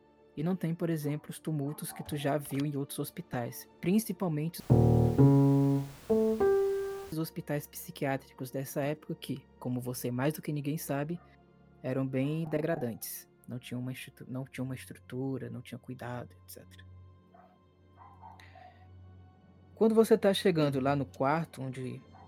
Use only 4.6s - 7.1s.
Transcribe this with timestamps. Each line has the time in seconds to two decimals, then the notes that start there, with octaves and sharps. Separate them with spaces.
4.70 D#1
5.18 C#3
6.10 A3
6.40 G4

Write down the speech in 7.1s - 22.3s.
os hospitais psiquiátricos dessa época que, como você mais do que ninguém sabe, eram bem degradantes. Não tinham uma, não tinha uma estrutura, não tinha cuidado, etc. Quando você está chegando lá no quarto, onde